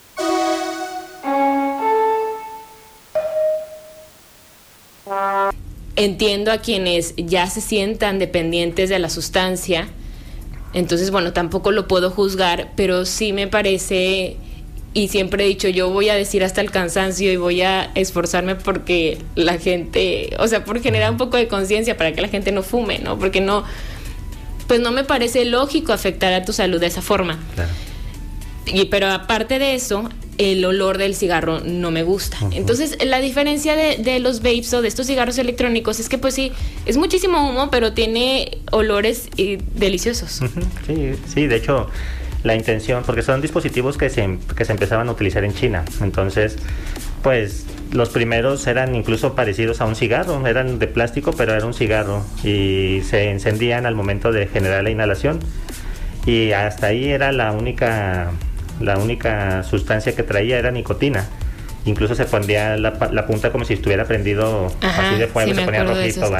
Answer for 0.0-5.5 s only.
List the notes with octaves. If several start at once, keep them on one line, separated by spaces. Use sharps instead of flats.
E4 F#4 D#5 F#5 C#6
F#5
C#4
A4
D#5
G3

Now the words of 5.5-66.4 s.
Entiendo a quienes ya se sientan dependientes de la sustancia, entonces, bueno, tampoco lo puedo juzgar, pero sí me parece, y siempre he dicho, yo voy a decir hasta el cansancio y voy a esforzarme porque la gente, o sea, por generar un poco de conciencia para que la gente no fume, ¿no? Porque no, pues no me parece lógico afectar a tu salud de esa forma. Claro. Y, pero aparte de eso, el olor del cigarro no me gusta. Entonces, la diferencia de, los vapes o de estos cigarros electrónicos es que, pues sí, es muchísimo humo, pero tiene olores eh, deliciosos. Sí, sí, de hecho, la intención, porque son dispositivos que se, que se empezaban a utilizar en China. Entonces, pues los primeros eran incluso parecidos a un cigarro, eran de plástico, pero era un cigarro y se encendían al momento de generar la inhalación. Y hasta ahí era la única la única sustancia que traía era nicotina. Incluso se ponía la, punta como si estuviera prendido así de fuego, se ponía rojito,